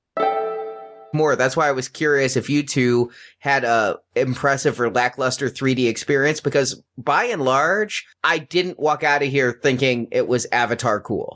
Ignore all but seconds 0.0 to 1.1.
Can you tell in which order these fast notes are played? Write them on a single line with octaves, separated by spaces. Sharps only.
E5 A4 G5